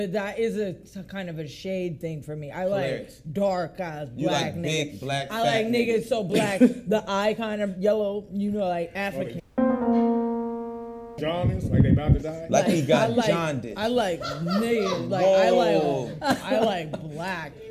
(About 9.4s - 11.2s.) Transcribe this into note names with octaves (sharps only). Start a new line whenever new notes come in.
C4
B3
A#3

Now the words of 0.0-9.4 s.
But that is a t- kind of a shade thing for me. I Hilarious. like dark eyes, You black like niggas. big, black, I like niggas niggas. so black, the eye kind of yellow. You know, like Like African.